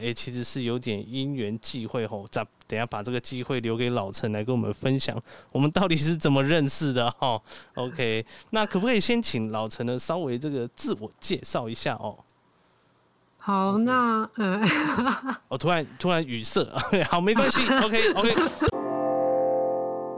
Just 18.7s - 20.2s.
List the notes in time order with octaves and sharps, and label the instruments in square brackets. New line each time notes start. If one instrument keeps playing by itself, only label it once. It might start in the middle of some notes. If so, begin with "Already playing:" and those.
[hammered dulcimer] C3 F3 A3 D4